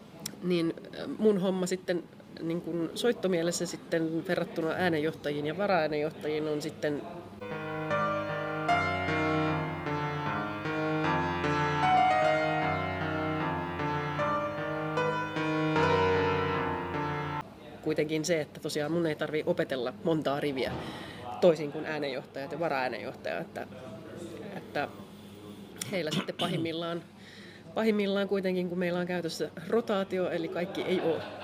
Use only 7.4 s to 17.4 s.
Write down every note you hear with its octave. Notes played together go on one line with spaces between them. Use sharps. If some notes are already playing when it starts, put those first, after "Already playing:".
Already playing: G#2 B4
D#3
G#2 D5
D#3
F#2 F5
D#3
F2
D3
G#2
D#3
F2
D3
G#2 F#5
F5
D#5
D#3 F5
F#2
D#3
F2
D3
G#2 D5
D#3
G#2 B4
D#3
F#2 A#4
B4
A#4
D3
F2
D3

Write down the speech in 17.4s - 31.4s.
kuitenkin se, että tosiaan mun ei tarvi opetella montaa riviä toisin kuin äänenjohtajat ja varaäänenjohtajat, että, että heillä sitten pahimmillaan pahimmillaan kuitenkin, kun meillä on käytössä rotaatio, eli kaikki ei ole